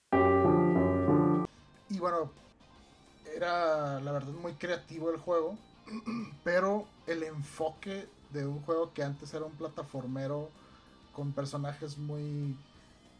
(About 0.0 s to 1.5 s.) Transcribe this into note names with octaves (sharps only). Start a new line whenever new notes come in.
F#2 G4
D3 F3
F#2
D3 F3